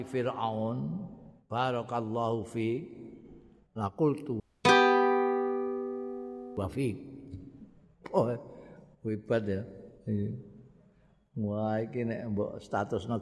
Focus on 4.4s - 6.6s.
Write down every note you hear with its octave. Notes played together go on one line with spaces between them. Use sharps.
B3 G4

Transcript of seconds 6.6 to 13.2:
wa fi." Oh, hebat ya. Wah, iki nek mbok statusna